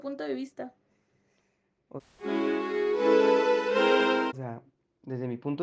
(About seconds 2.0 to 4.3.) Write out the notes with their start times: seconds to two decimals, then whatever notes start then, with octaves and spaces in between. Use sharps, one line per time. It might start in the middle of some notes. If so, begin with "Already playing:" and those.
2.22 G#3 C#4 E4 F#4 G#4
2.60 F#4 G#4
2.98 G#3 C#4 E4 A4 B4
3.73 G#3 C4 E4 A#4 C5